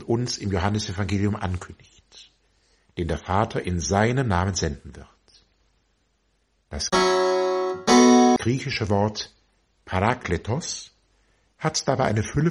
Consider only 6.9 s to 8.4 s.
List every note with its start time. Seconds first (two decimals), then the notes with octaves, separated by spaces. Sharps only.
6.93 F#3 C#4 E4
7.88 G#3 B3 F#4 A4